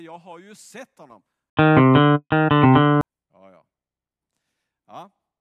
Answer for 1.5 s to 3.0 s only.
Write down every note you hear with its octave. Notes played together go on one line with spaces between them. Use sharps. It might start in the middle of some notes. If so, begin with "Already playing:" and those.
D#3
C3
D3
D#3
D3
C3
D3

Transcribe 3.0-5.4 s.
Ja, ja. Ja,